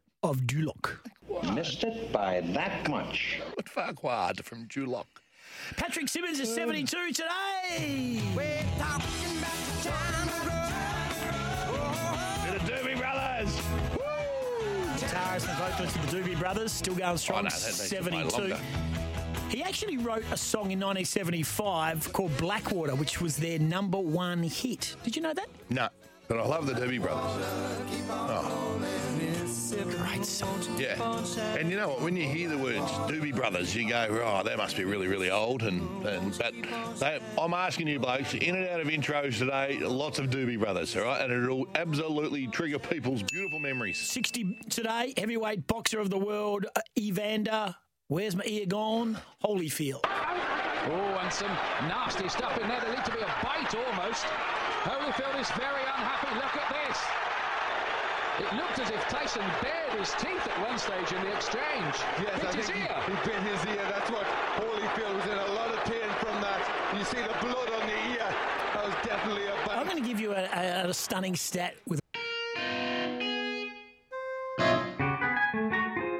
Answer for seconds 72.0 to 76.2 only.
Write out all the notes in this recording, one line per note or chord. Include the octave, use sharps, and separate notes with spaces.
A#4
B3 D#4 F4
G#4
C5
B1 F4 C#5 D#5 E5
C#3 F#4 G4
B3 G#4 B4
G#5
A3
A3 F#4 A#5 C#6
F4 G#4 C5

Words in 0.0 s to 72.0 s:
of Duloc. Missed it by that much. What Farquhar from Duloc? Patrick Simmons is 72 today. The Doobie Brothers. Woo! Guitarist and vocalist of the Doobie Brothers, still going strong, Oh, no, that needs to play 72. He actually wrote a song in 1975 called Blackwater, which was their number one hit. Did you know that? No, but I love the Doobie Brothers. Great song. Yeah. And you know what? When you hear the words Doobie Brothers, you go, oh, they must be really, really old. And, and but they, I'm asking you, blokes, in and out of intros today, lots of Doobie Brothers, all right? And it'll absolutely trigger people's beautiful memories. 60 today, heavyweight boxer of the world, uh, Evander. Where's my ear gone? Holyfield. Oh, and some nasty stuff in there. There needs to be a bite almost. Holyfield is very unhappy. Look at this. It looked as if Tyson bared his teeth at one stage in the exchange. Yes, Bit I his think ear. he, he bit his ear. That's what Holyfield was in. A lot of pain from that. You see the blood on the ear. That was definitely a I'm going to give you a, a, a stunning stat with